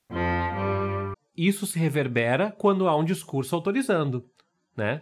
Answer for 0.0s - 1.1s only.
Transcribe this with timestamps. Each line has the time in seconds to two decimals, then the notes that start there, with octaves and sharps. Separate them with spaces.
0.12 F2 F3
0.54 G2 G3